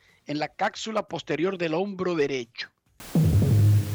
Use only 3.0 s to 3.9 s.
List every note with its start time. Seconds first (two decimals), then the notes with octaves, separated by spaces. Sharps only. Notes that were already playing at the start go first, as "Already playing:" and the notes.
3.15 D#3
3.24 F2
3.33 G2
3.42 C#3
3.51 G#2